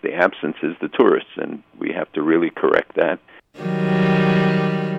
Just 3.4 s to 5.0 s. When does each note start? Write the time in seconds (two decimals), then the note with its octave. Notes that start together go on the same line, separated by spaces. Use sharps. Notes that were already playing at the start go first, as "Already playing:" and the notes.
3.59 D#3 F#3 G3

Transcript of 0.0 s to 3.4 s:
The absence is the tourists, and we have to really correct that.